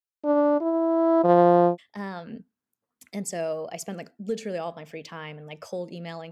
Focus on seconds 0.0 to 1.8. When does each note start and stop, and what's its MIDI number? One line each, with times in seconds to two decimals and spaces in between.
0.25 0.60 62
0.61 1.23 64
1.24 1.70 53